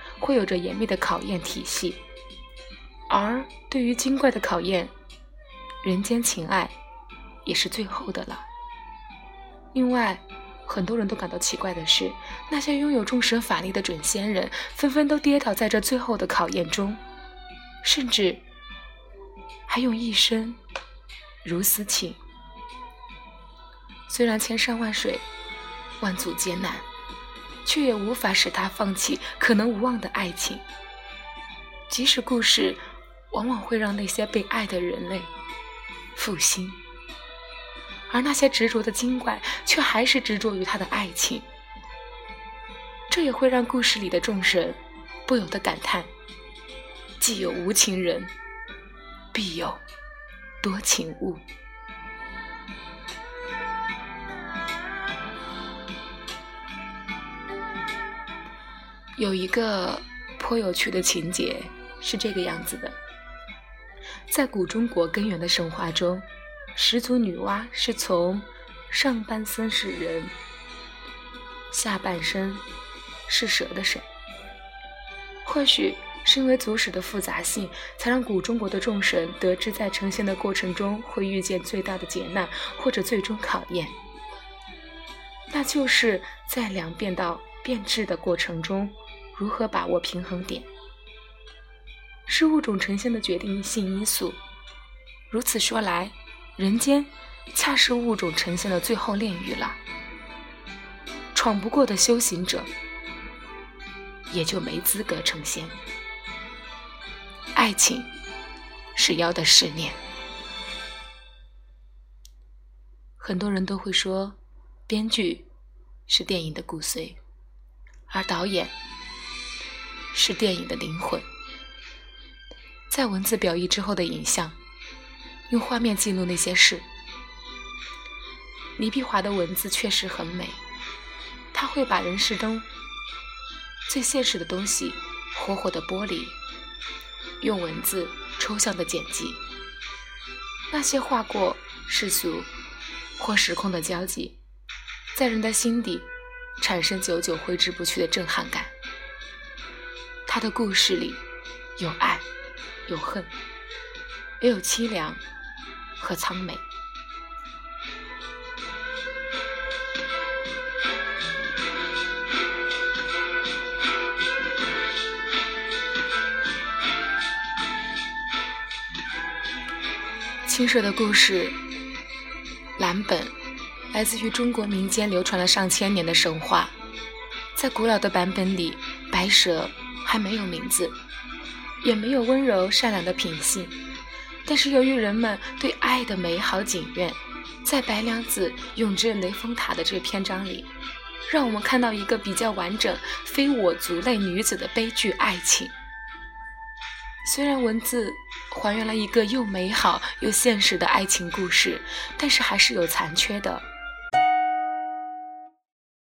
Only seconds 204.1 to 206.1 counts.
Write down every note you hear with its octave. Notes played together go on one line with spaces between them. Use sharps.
D#4 F#5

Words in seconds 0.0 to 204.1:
会有着严密的考验体系，而对于精怪的考验，人间情爱也是最后的了。另外，很多人都感到奇怪的是，那些拥有众神法力的准仙人，纷纷都跌倒在这最后的考验中，甚至还用一生如此情。虽然千山万水，万阻艰难，却也无法使他放弃可能无望的爱情。即使故事往往会让那些被爱的人类负心。而那些执着的精怪，却还是执着于他的爱情，这也会让故事里的众神不由得感叹：既有无情人，必有多情物。有一个颇有趣的情节是这个样子的，在古中国根源的神话中。始祖女娲是从上半身是人，下半身是蛇的神。或许是因为祖史的复杂性，才让古中国的众神得知，在成仙的过程中会遇见最大的劫难或者最终考验，那就是在量变到变质的过程中，如何把握平衡点，是物种呈现的决定性因素。如此说来。人间，恰是物种呈现的最后炼狱了。闯不过的修行者，也就没资格成仙。爱情是妖的试炼。很多人都会说，编剧是电影的骨髓，而导演是电影的灵魂。在文字表意之后的影像。用画面记录那些事。李碧华的文字确实很美，他会把人世中最现实的东西活活的剥离，用文字抽象的剪辑。那些划过世俗或时空的交集，在人的心底产生久久挥之不去的震撼感。他的故事里有爱，有恨，也有凄凉。和苍美。青蛇的故事蓝本来自于中国民间流传了上千年的神话，在古老的版本里，白蛇还没有名字，也没有温柔善良的品性。但是由于人们对爱的美好景愿，在白娘子永镇雷峰塔的这篇章里，让我们看到一个比较完整、非我族类女子的悲剧爱情。虽然文字还原了一个又美好又现实的爱情故事，但是还是有残缺的，